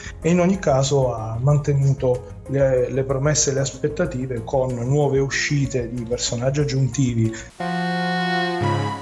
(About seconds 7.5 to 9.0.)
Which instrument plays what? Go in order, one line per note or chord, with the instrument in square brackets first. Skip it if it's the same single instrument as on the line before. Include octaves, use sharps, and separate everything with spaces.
[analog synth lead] F3 [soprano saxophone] F#4
[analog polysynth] G#2 C#3 B5